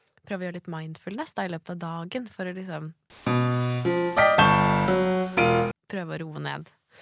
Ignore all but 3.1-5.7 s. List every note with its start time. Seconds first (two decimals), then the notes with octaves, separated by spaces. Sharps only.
3.26 B2
3.85 F3
4.17 D5 D#5 G5 F6 B6
4.38 G1 A5 C#6 G6 E7 G7
4.88 F#3
5.37 E1 F4 D7 D#7